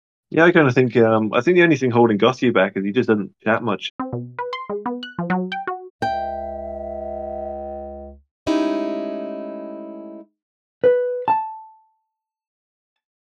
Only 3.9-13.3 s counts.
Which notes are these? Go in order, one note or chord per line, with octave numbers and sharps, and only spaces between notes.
C4
B2
B4
C6
G#3
B3
F#6
F3
F#3
G5
F#4
C#2 E5 G5
G#3 A3 C#4 D#4 E4 G4
B4
A5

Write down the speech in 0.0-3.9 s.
Yeah, I kind of think. Um, I think the only thing holding Gothia back is he just doesn't chat much